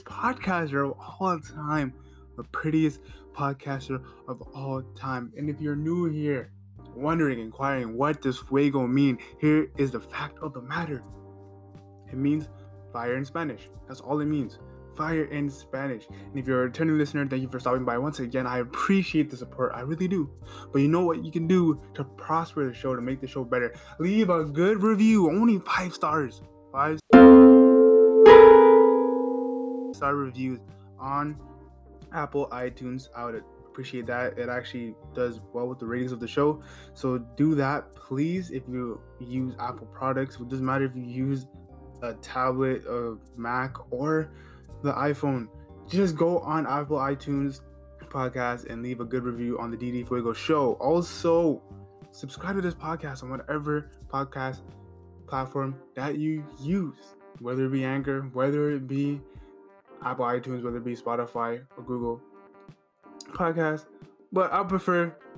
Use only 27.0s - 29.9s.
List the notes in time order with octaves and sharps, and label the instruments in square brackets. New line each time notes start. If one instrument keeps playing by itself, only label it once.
[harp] C4 F4 [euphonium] A4
[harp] G#4 A#4 B4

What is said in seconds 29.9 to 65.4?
star reviews on Apple iTunes. I would appreciate that. It actually does well with the ratings of the show. So do that, please. If you use Apple products, it doesn't matter if you use a tablet, a Mac, or the iPhone. Just go on Apple iTunes podcast and leave a good review on the DD Fuego show. Also, subscribe to this podcast on whatever podcast platform that you use, whether it be Anchor, whether it be Apple iTunes, whether it be Spotify or Google Podcast. But I prefer